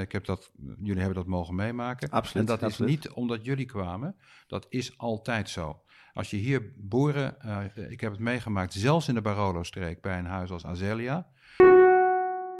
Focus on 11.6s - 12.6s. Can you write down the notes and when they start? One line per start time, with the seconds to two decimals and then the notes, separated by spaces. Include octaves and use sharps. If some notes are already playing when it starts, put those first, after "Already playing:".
Already playing: F#4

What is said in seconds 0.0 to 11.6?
ik heb dat, jullie hebben dat mogen meemaken. Absoluut, En dat absoluut. is niet omdat jullie kwamen, dat is altijd zo. Als je hier boeren, eh, ik heb het meegemaakt, zelfs in de Barolo-streek bij een huis als Azelia.